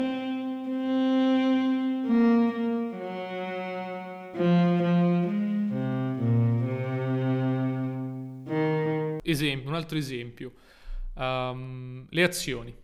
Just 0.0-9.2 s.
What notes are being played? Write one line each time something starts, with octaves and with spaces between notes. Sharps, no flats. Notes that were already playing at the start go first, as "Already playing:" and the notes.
Already playing: C4
C4
A#3
A#3
F#3
F3
F3
G#3
C3
A#2
C3
D#3